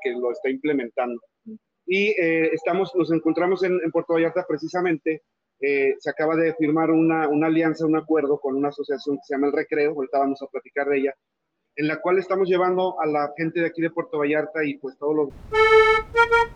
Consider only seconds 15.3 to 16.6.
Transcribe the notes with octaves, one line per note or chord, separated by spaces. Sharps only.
A4
A#4
A#4